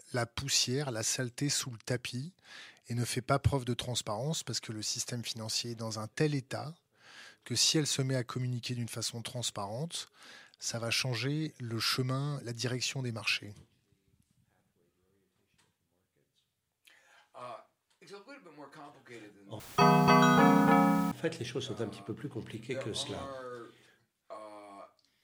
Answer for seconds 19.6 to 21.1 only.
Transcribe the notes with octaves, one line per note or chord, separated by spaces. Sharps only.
D#3 F#3 B3 B5 D#6
D#3 F#3 B3 B5 D#6
D#6 F#6
F3 G#3 C#4
F3 G#3 C#4